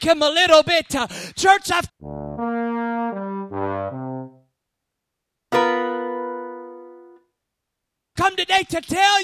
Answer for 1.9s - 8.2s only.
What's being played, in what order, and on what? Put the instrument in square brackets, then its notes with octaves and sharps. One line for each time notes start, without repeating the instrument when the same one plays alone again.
[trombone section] D2
A#3
G3
G2
C3
[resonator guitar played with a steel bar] B3 F4 A#4 B4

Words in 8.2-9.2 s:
come today to tell